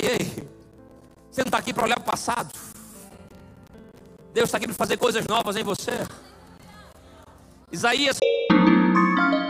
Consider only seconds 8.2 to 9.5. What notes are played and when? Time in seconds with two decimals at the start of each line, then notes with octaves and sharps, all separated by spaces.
8.22 A#4 C5 C#5
8.50 F3 F#3 A3 B3 D4 D#4
8.67 F#3 B3 E4
8.95 C6 C#6 D#6 G#6 A6 C#7
9.17 C#4 F5 F6
9.32 D#5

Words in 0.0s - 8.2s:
ei, você não está aqui para olhar o passado. Deus está aqui para fazer coisas novas em você. Isaías